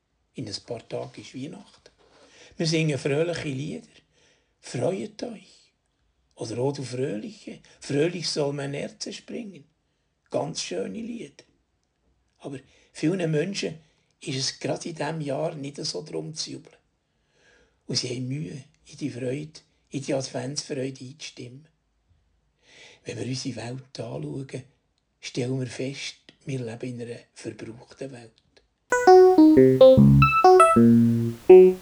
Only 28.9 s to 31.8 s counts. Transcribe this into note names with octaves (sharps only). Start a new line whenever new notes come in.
B4
F#4
D#4
C3
C4
C#2
E6
F#4
E5
A#2
F#3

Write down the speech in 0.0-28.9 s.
In ein paar Tagen ist Weihnachten. Wir singen fröhliche Lieder. Freut euch. Oder auch du Fröhliche. Fröhlich soll mein Herz springen. Ganz schöne Lieder. Aber vielen Menschen ist es gerade in diesem Jahr nicht so drum zu jubeln. Und sie haben Mühe, in die Freude, in die Adventsfreude einzustimmen. Wenn wir unsere Welt anschauen, stellen wir fest, wir leben in einer verbrauchten Welt.